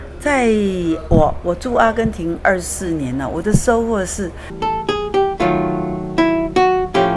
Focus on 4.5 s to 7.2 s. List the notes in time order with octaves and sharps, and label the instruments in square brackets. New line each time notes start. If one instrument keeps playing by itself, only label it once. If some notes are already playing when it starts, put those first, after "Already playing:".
Already playing: [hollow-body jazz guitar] A2 E3 G3
A4
G#4
G4
D#3 F#3 A3 F4
E4
F#4
A2 F3 A3 C#4 G4